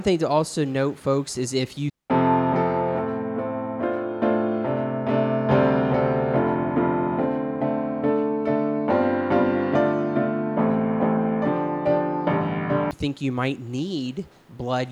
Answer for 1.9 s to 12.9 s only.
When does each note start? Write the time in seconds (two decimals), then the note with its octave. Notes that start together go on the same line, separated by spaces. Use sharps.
2.10 F2 C3 F3 C4 A4
2.52 F2 C3 F3 C4 A4
2.95 A2 A3 C4 A4
3.36 A2 A3 C4 A4
3.79 A2 A3 D4 F4 C5
4.22 A2 A3 D4 F4 C5
4.64 C3 A3 D4
5.06 C3 A3 D4
5.49 D2 C3 G3 C4 A4
5.91 D2 C3 G3 C4 A4
6.34 F1 F2 D3 A3 F4
6.76 F1 F2 D3 A3 F4
7.19 D3 A3 C4
7.61 D3 A3 C4
8.03 D3 A3 D4 A4
8.45 D3 A3 D4 A4
8.88 G1 G2 G3 C4 F4
9.30 G1 G2 G3 C4 F4
9.73 D3 A3 F4 D5
10.15 D3 A3 F4 D5
10.57 A1 A2 A3 C4 G4
11.00 A1 A2 A3 C4 G4
11.42 D3 F3 D4 G4 D5
11.85 D3 F3 D4 G4 D5
12.27 A1 G2 D3 G3
12.70 D3 G3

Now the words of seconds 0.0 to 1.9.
thing to also note, folks, is if you